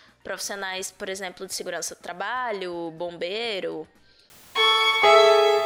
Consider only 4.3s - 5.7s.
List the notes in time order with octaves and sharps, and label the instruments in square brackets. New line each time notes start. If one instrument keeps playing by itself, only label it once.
[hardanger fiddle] A4 C#6
[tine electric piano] G#4 [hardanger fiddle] A4 E5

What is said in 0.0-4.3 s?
Profissionais, por exemplo, de segurança do trabalho, bombeiro,